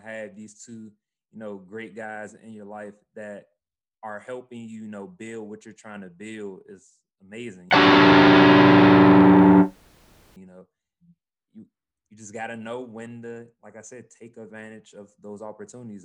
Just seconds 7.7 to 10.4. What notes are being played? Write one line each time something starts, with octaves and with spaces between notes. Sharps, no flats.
F#3 D4 G4 C#5 F#5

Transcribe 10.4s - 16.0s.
You know, you just got to know when to, like I said, take advantage of those opportunities.